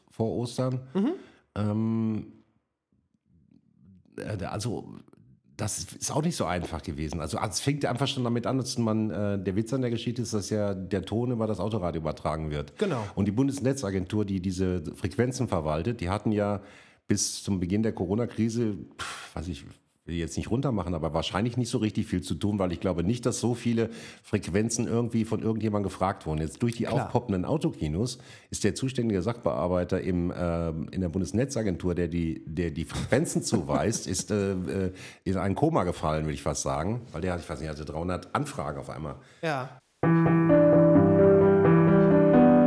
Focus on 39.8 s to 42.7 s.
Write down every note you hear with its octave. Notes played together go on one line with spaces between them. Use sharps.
E3
E3
D4
E3
G2
G3
G3
E3
G3
D4
B3